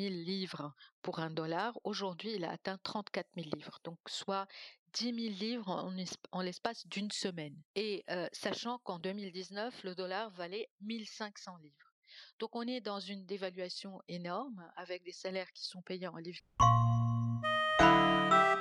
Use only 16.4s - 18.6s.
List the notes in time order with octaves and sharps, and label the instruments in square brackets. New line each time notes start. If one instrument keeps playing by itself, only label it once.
[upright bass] A#2 [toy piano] F5 C6 C#6
[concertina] D#5
[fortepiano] D3 E4 F#6 [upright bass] F#3 [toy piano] F5 G5 B5
[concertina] G4 E5 [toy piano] E6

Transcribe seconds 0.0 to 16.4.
000 livres pour un dollar. Aujourd'hui, il a atteint 34 000 livres, donc soit 10 000 livres en, l'espace d'une semaine. Et euh, sachant qu'en 2019, le dollar valait 1500 livres. Donc on est dans une dévaluation énorme avec des salaires qui sont payés en livres